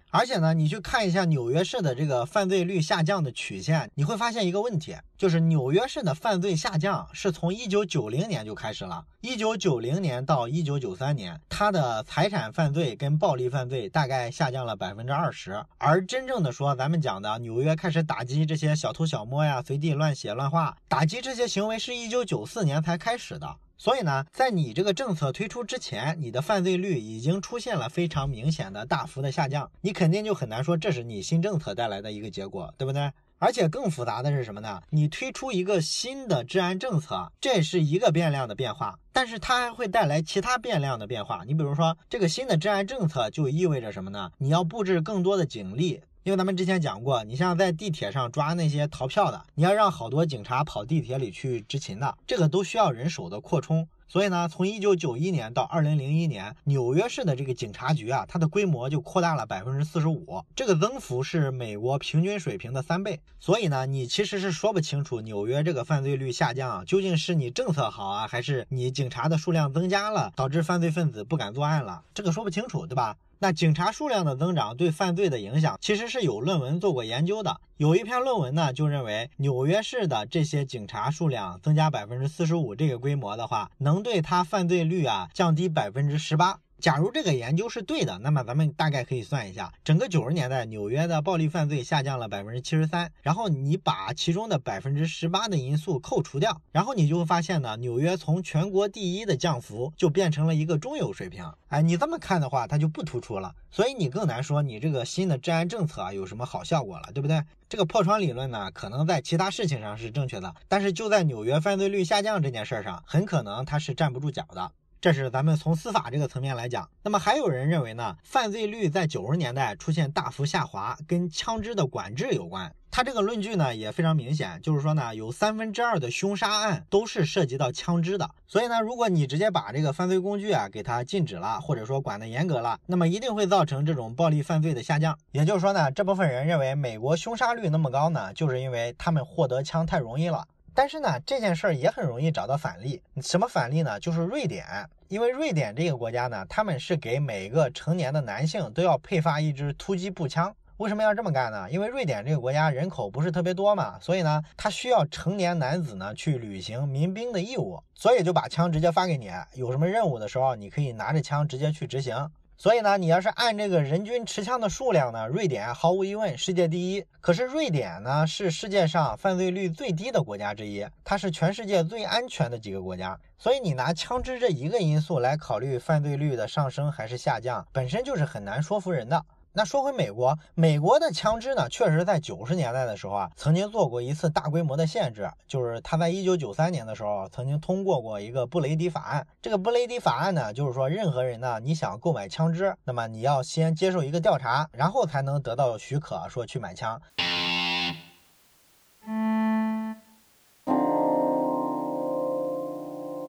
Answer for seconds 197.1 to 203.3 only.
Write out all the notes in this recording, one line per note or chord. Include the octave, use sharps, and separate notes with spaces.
F2
A3
D3 F3 C4 D#4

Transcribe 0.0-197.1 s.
而且呢，你去看一下纽约市的这个犯罪率下降的曲线，你会发现一个问题，就是纽约市的犯罪下降是从一九九零年就开始了，一九九零年到一九九三年，它的财产犯罪跟暴力犯罪大概下降了百分之二十，而真正的说，咱们讲的纽约开始打击这些小偷小摸呀、随地乱写乱画，打击这些行为是一九九四年才开始的。所以呢，在你这个政策推出之前，你的犯罪率已经出现了非常明显的大幅的下降，你肯定就很难说这是你新政策带来的一个结果，对不对？而且更复杂的是什么呢？你推出一个新的治安政策，这是一个变量的变化，但是它还会带来其他变量的变化。你比如说，这个新的治安政策就意味着什么呢？你要布置更多的警力。因为咱们之前讲过，你像在地铁上抓那些逃票的，你要让好多警察跑地铁里去执勤的，这个都需要人手的扩充。所以呢，从一九九一年到二零零一年，纽约市的这个警察局啊，它的规模就扩大了百分之四十五，这个增幅是美国平均水平的三倍。所以呢，你其实是说不清楚纽约这个犯罪率下降究竟是你政策好啊，还是你警察的数量增加了导致犯罪分子不敢作案了，这个说不清楚，对吧？那警察数量的增长对犯罪的影响，其实是有论文做过研究的。有一篇论文呢，就认为纽约市的这些警察数量增加百分之四十五这个规模的话，能对他犯罪率啊降低百分之十八。假如这个研究是对的，那么咱们大概可以算一下，整个九十年代纽约的暴力犯罪下降了百分之七十三，然后你把其中的百分之十八的因素扣除掉，然后你就会发现呢，纽约从全国第一的降幅就变成了一个中游水平。哎，你这么看的话，它就不突出了，所以你更难说你这个新的治安政策啊有什么好效果了，对不对？这个破窗理论呢，可能在其他事情上是正确的，但是就在纽约犯罪率下降这件事上，很可能它是站不住脚的。这是咱们从司法这个层面来讲，那么还有人认为呢，犯罪率在九十年代出现大幅下滑，跟枪支的管制有关。他这个论据呢也非常明显，就是说呢，有三分之二的凶杀案都是涉及到枪支的。所以呢，如果你直接把这个犯罪工具啊给它禁止了，或者说管得严格了，那么一定会造成这种暴力犯罪的下降。也就是说呢，这部分人认为美国凶杀率那么高呢，就是因为他们获得枪太容易了。但是呢，这件事儿也很容易找到反例。什么反例呢？就是瑞典，因为瑞典这个国家呢，他们是给每个成年的男性都要配发一支突击步枪。为什么要这么干呢？因为瑞典这个国家人口不是特别多嘛，所以呢，他需要成年男子呢去履行民兵的义务，所以就把枪直接发给你，有什么任务的时候，你可以拿着枪直接去执行。所以呢，你要是按这个人均持枪的数量呢，瑞典毫无疑问世界第一。可是瑞典呢是世界上犯罪率最低的国家之一，它是全世界最安全的几个国家。所以你拿枪支这一个因素来考虑犯罪率的上升还是下降，本身就是很难说服人的。那说回美国，美国的枪支呢，确实在九十年代的时候啊，曾经做过一次大规模的限制，就是他在一九九三年的时候曾经通过过一个布雷迪法案。这个布雷迪法案呢，就是说任何人呢，你想购买枪支，那么你要先接受一个调查，然后才能得到许可说去买枪。